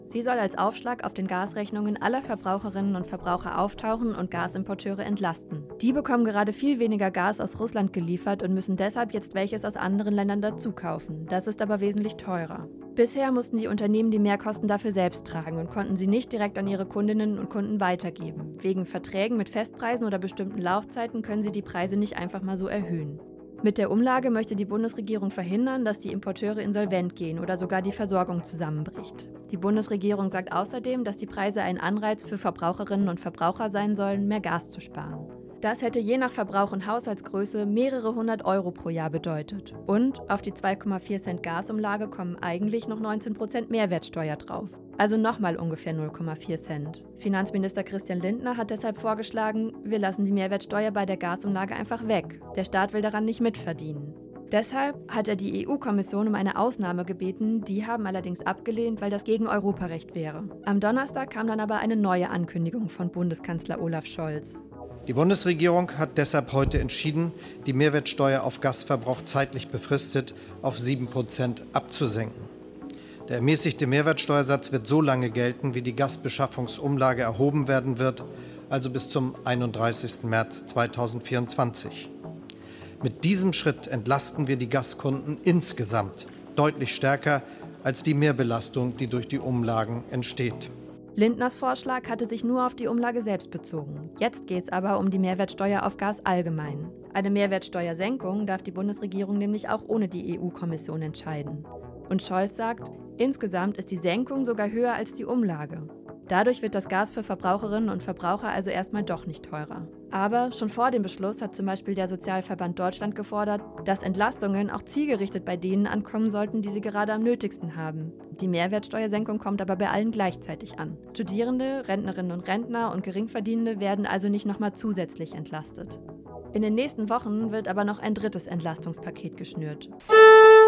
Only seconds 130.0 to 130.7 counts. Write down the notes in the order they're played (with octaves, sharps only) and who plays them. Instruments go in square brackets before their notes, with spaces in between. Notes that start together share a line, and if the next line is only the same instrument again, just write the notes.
[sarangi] A4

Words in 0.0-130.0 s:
Sie soll als Aufschlag auf den Gasrechnungen aller Verbraucherinnen und Verbraucher auftauchen und Gasimporteure entlasten. Die bekommen gerade viel weniger Gas aus Russland geliefert und müssen deshalb jetzt welches aus anderen Ländern dazukaufen. Das ist aber wesentlich teurer. Bisher mussten die Unternehmen die Mehrkosten dafür selbst tragen und konnten sie nicht direkt an ihre Kundinnen und Kunden weitergeben. Wegen Verträgen mit Festpreisen oder bestimmten Laufzeiten können sie die Preise nicht einfach mal so erhöhen. Mit der Umlage möchte die Bundesregierung verhindern, dass die Importeure insolvent gehen oder sogar die Versorgung zusammenbricht. Die Bundesregierung sagt außerdem, dass die Preise ein Anreiz für Verbraucherinnen und Verbraucher sein sollen, mehr Gas zu sparen. Das hätte je nach Verbrauch und Haushaltsgröße mehrere hundert Euro pro Jahr bedeutet. Und auf die 2,4 Cent Gasumlage kommen eigentlich noch 19 Prozent Mehrwertsteuer drauf. Also nochmal ungefähr 0,4 Cent. Finanzminister Christian Lindner hat deshalb vorgeschlagen, wir lassen die Mehrwertsteuer bei der Gasumlage einfach weg. Der Staat will daran nicht mitverdienen. Deshalb hat er die EU-Kommission um eine Ausnahme gebeten, die haben allerdings abgelehnt, weil das gegen Europarecht wäre. Am Donnerstag kam dann aber eine neue Ankündigung von Bundeskanzler Olaf Scholz. Die Bundesregierung hat deshalb heute entschieden, die Mehrwertsteuer auf Gasverbrauch zeitlich befristet auf 7% abzusenken. Der ermäßigte Mehrwertsteuersatz wird so lange gelten, wie die Gasbeschaffungsumlage erhoben werden wird, also bis zum 31. März 2024. Mit diesem Schritt entlasten wir die Gaskunden insgesamt deutlich stärker als die Mehrbelastung, die durch die Umlagen entsteht. Lindners Vorschlag hatte sich nur auf die Umlage selbst bezogen. Jetzt geht es aber um die Mehrwertsteuer auf Gas allgemein. Eine Mehrwertsteuersenkung darf die Bundesregierung nämlich auch ohne die EU-Kommission entscheiden. Und Scholz sagt, insgesamt ist die Senkung sogar höher als die Umlage. Dadurch wird das Gas für Verbraucherinnen und Verbraucher also erstmal doch nicht teurer. Aber schon vor dem Beschluss hat zum Beispiel der Sozialverband Deutschland gefordert, dass Entlastungen auch zielgerichtet bei denen ankommen sollten, die sie gerade am nötigsten haben. Die Mehrwertsteuersenkung kommt aber bei allen gleichzeitig an. Studierende, Rentnerinnen und Rentner und Geringverdienende werden also nicht nochmal zusätzlich entlastet. In den nächsten Wochen wird aber noch ein drittes Entlastungspaket geschnürt.